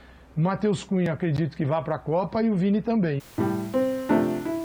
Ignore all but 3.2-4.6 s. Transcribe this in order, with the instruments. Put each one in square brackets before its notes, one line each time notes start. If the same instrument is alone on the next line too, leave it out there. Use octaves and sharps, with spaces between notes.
[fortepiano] A2 G3
C4
C3 F3 A3 D4
E4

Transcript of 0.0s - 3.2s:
Matheus Cunha acredito que vá para a Copa e o Vini também.